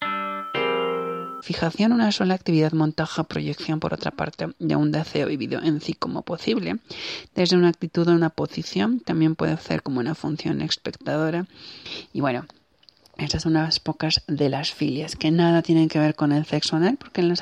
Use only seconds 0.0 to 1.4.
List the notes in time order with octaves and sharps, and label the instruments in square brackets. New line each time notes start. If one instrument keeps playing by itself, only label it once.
[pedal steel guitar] G3 D4 [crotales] E6
[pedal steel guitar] F3 F5 G5 [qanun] G3 C4 G#4 [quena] A#4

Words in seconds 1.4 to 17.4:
fijación una sola actividad, montaje, proyección, por otra parte, de un deseo vivido en sí como posible. Desde una actitud o una posición, también puede ser como una función espectadora. Y bueno, estas son unas pocas de las filias que nada tienen que ver con el sexo anal, porque en las